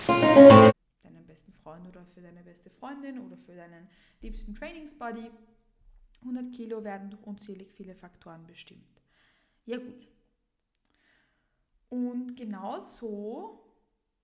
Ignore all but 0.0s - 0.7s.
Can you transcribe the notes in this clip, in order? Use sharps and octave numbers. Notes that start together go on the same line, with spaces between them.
F4
D#4
C#4
A2 A3 C4